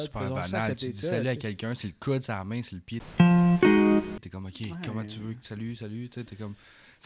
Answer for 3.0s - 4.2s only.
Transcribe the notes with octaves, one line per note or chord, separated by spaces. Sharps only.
F3
G#3 D#4 F#4